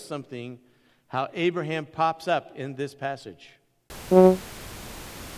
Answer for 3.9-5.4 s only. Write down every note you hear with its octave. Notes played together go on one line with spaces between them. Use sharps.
F#3